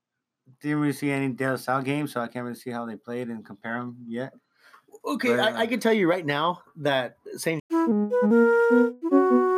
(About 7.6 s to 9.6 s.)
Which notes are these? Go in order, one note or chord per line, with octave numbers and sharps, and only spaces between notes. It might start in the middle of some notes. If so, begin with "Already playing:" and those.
E4
A#3
G#3
B4
G#3
A#3 A#4
B3
E4
C#4 F#4
B3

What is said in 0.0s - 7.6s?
didn't really see any De La Salle games, so I can't really see how they played and compare them yet. Okay, But, I, I uh, can tell you right now that St.